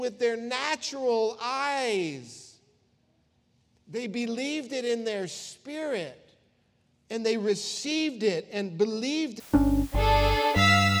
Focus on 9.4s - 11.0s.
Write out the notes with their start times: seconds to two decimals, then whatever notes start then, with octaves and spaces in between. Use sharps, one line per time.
9.54 G1 C#4 D4
9.94 G1 D4 G#4 A4
10.56 G2 F5 E6 B6